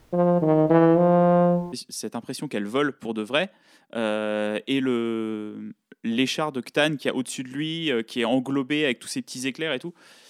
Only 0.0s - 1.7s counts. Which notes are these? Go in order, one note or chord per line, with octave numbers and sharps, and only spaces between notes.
F3
D#3
E3
F3